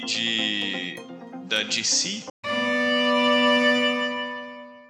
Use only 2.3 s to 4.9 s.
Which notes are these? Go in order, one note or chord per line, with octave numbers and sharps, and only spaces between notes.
B3 D5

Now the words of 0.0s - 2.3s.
de da DC,